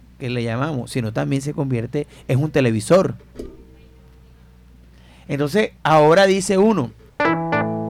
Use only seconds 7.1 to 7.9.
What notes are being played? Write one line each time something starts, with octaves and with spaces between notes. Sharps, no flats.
D4
E3 E4
A2 D4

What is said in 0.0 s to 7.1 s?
que le llamamos, sino también se convierte en un televisor. Entonces, ahora dice uno,